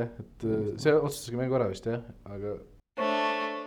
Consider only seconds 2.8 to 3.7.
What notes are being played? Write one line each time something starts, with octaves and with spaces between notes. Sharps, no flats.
A3 D4 C5 C#5 C#6